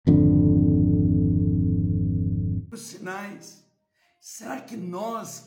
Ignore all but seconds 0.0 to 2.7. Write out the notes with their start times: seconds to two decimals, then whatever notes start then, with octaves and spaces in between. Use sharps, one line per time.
0.07 G#1 F2 D3